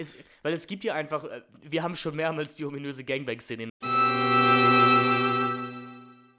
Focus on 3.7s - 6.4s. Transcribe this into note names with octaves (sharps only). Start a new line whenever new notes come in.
B2 G4 E6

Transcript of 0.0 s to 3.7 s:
Es, weil es gibt ja einfach, äh, wir haben schon mehrmals die ominöse Gangbang-Szene in